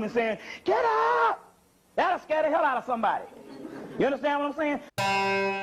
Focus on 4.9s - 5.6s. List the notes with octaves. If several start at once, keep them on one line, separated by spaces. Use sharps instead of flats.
G3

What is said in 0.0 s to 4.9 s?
and saying, get up! That'll scare the hell out of somebody. You understand what I'm saying?